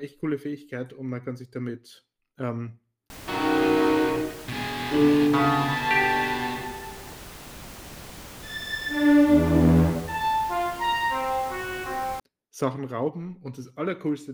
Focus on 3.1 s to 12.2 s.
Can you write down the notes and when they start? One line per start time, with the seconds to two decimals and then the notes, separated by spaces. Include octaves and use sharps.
3.29 B1 F#3 C#4 D#4 F#4 A#4 F#5 G5
4.49 B2 G#4
4.91 D3 D4 F#7
5.34 C#3 B3 F#4 A5
5.91 G4
8.40 A6
8.87 D4
9.25 E2
10.08 A5
10.48 F4
10.80 A#5
11.10 C4
11.49 F#4
11.84 C4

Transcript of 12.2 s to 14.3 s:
Sachen rauben. Und das Allercoolste